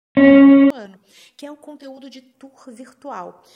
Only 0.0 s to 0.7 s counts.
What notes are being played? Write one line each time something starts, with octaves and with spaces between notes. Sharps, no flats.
C#4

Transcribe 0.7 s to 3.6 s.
ano, que é o conteúdo de tour virtual.